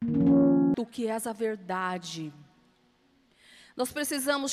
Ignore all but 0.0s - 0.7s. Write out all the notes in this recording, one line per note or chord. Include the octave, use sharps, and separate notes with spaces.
A#3
D#3
C#4
F3
C#4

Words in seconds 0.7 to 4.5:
tu que és a verdade. Nós precisamos